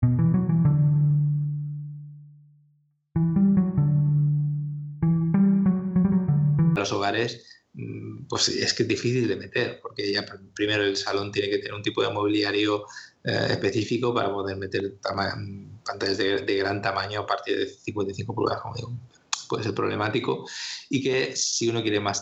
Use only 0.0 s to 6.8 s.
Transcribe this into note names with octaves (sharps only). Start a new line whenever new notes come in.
B2
E3
F#3
E3
D3
E3
G3
F#3
D3
E3
G3
F#3
F#3
G3
F#3
D3
E3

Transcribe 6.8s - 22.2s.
los hogares, pues es que es difícil de meter, porque ya primero el salón tiene que tener un tipo de mobiliario eh, específico para poder meter pantallas de, gran tamaño a partir de 55 pulgadas, como digo. Puede ser problemático y que si uno quiere más